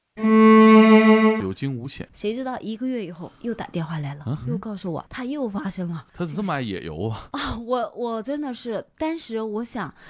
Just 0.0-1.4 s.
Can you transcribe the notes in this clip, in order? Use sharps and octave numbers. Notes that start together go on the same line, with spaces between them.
A3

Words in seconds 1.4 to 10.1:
有惊无险。谁知道一个月以后又打电话来了，嗯又告诉我他又发生了他怎么这么爱野游啊？啊！我我真的是，当时我想，